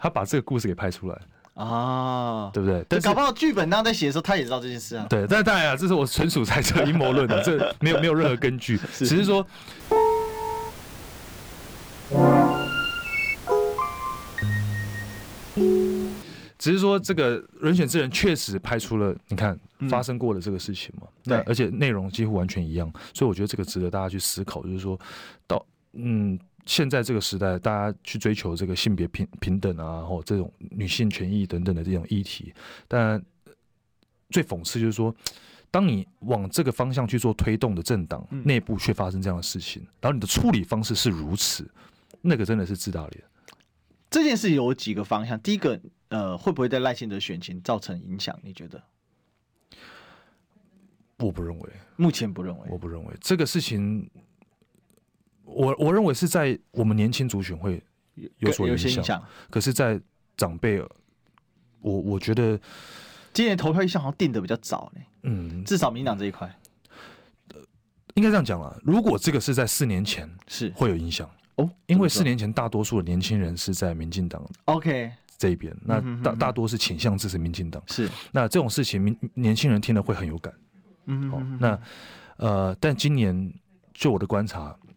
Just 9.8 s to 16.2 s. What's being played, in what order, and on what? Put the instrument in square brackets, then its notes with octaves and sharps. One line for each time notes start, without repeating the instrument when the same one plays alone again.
[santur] A4 A#5
[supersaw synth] C#3 F3 B3 D4 F4
F6
C#7 E7
[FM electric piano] G#4 B4 F5
C6 D6
G#2 A#6
G#3 F#4